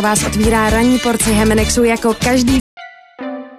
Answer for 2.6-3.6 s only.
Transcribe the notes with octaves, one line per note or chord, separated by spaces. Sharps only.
F5 F#5 B6
B3 C4 D5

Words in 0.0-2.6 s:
vás otvírá ranní porci Hemenexu jako každý